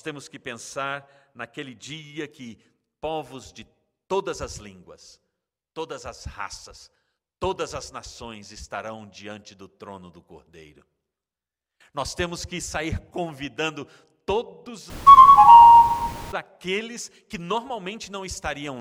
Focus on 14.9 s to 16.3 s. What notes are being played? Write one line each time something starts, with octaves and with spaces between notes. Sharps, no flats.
C#6
C6
C#6
G#5
A#5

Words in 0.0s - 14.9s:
temos que pensar naquele dia que povos de todas as línguas, todas as raças, todas as nações estarão diante do trono do Cordeiro. Nós temos que sair convidando todos